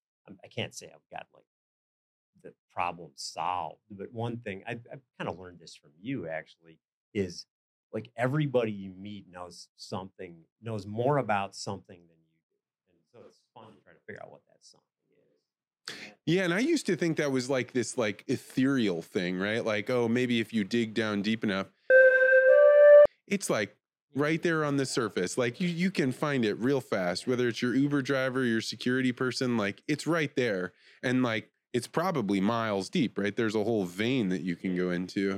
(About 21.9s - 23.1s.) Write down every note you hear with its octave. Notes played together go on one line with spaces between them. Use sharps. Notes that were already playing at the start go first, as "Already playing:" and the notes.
Already playing: C5
D5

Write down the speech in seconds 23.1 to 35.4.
it's like right there on the surface. Like you you can find it real fast, whether it's your Uber driver, your security person, like it's right there. And like it's probably miles deep, right? There's a whole vein that you can go into.